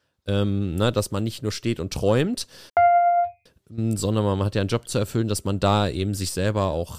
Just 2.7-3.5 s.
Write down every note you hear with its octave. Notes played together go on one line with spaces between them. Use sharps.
F5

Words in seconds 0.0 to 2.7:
ähm, ne, dass man nicht nur steht und träumt,